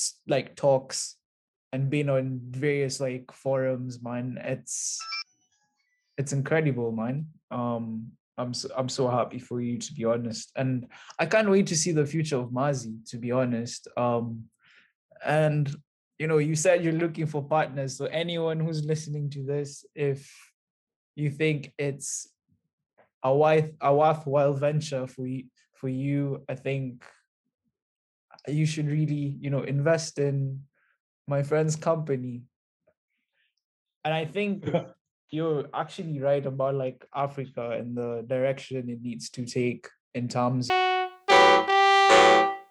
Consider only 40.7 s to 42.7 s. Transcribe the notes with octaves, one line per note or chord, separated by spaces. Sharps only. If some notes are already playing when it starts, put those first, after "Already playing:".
Already playing: F#4
A2 F#3 B3 G4
G4
A2 F#3 B3